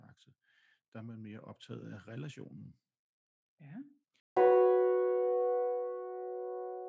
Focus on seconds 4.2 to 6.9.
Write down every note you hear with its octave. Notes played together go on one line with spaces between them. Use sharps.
F#4 B4 C#5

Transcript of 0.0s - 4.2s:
akse. Der er man mere optaget af relationen. Ja.